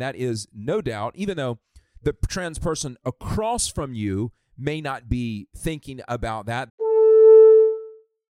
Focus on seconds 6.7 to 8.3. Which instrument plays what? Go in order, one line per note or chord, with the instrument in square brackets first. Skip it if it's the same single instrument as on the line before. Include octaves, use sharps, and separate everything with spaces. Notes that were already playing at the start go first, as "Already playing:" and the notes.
[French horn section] A4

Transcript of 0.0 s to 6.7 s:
that is no doubt, even though the trans person across from you may not be thinking about that.